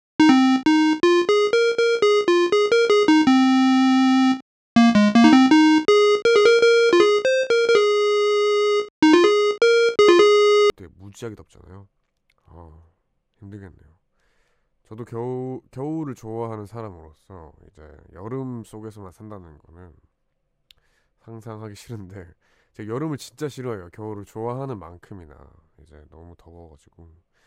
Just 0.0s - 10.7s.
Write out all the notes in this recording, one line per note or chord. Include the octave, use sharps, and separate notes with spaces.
D#4
C4
D#4
F4
G#4
A#4
A#4
G#4
F4
G#4
A#4
G#4
D#4
C4
A#3
G#3
A#3
D#4
C4
D#4
G#4
A#4
G#4
A#4
A#4
F4
G#4
C5
A#4
A#4
G#4
D#4
F4
G#4
A#4
G#4
F4
G#4